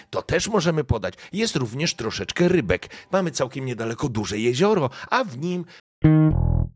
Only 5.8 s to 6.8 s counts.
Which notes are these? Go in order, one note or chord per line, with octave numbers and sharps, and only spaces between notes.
D#3
E1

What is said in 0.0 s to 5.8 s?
To też możemy podać. Jest również troszeczkę rybek. Mamy całkiem niedaleko duże jezioro, a w nim